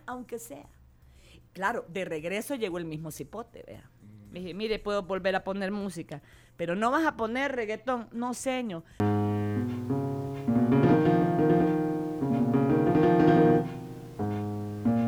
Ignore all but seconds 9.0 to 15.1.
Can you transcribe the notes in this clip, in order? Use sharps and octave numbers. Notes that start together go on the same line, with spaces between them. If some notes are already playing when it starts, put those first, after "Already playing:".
Already playing: G#2
B2
C#3
A#2
B2
C#3
F3
D#3
F3
D#3
D#3
F3
D#3
C#3
A#2
B2
C#3
D#3
F3
D#3
F3
D#3
F3
D#3
B2
G#2
A#2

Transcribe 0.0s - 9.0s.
aunque sea. Claro, de regreso llegó el mismo cipote, vea. Le dije, mire, puedo volver a poner música, pero no vas a poner reggaetón, no seño.